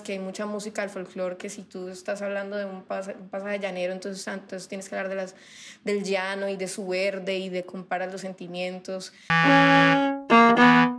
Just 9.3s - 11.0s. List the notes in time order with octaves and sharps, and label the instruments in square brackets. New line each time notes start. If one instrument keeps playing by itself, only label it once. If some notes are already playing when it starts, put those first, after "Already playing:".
Already playing: [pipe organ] E3
[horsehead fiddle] C#4
A#3
[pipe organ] E3 [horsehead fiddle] B3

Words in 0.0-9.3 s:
que hay mucha música del folclore que si tú estás hablando de un, pasaje llanero, entonces, entonces tienes que hablar de las, del llano y de su verde y de comparar los sentimientos